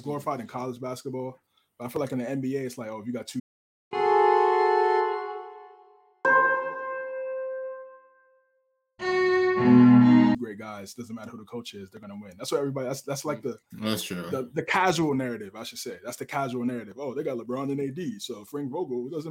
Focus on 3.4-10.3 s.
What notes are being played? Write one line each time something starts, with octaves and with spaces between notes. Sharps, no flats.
F#4 G#4 A4 C6
C5
F#4
B2 G#3
G#3 D#4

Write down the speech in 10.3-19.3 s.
great guys, doesn't matter who the coach is, they're gonna win. That's what everybody. That's that's like the that's true. The, the casual narrative, I should say. That's the casual narrative. Oh, they got LeBron and AD, so Frank Vogel, it doesn't